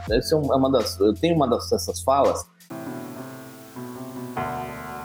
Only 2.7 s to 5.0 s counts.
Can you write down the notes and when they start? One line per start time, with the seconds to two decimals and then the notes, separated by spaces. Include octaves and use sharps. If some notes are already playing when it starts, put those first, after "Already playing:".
Already playing: A2 C3 E3
2.86 B2 D3
3.16 C3
3.76 B2
3.96 C3
4.16 B2
4.36 E1 D2 B2 D3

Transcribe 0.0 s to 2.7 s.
Essa é uma das, eu tenho uma dessas falas